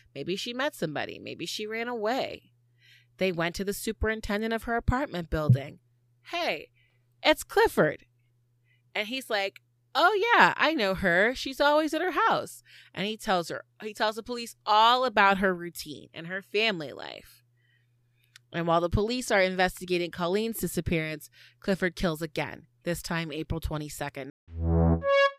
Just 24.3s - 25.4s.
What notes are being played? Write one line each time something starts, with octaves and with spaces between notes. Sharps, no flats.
E2
C#5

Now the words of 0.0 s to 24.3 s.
Maybe she met somebody. Maybe she ran away. They went to the superintendent of her apartment building. Hey, it's Clifford. And he's like, oh yeah i know her. She's always at her house. And he tells her he tells the police all about her routine and her family life. And while the police are investigating colleen's disappearance clifford kills again this time april 22nd